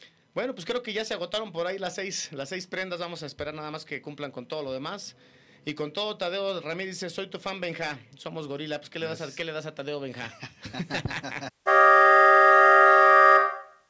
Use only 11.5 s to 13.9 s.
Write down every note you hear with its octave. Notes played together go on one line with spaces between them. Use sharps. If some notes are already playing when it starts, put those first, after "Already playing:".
G4 C#5 D#5 F5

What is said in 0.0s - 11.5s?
Bueno, pues creo que ya se agotaron por ahí las seis, las seis prendas. Vamos a esperar nada más que cumplan con todo lo demás. Y con todo, Tadeo Ramírez dice, soy tu fan, Benja. Somos gorila. Pues, ¿qué le das a, ¿qué le das a Tadeo, Benja?